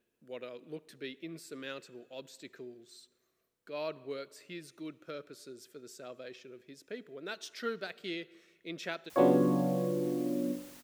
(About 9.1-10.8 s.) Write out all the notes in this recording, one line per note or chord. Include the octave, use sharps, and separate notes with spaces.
C#3 F#3 B3 D4 F4 C#5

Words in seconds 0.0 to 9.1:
what look to be insurmountable obstacles, God works his good purposes for the salvation of his people. And that's true back here in chapter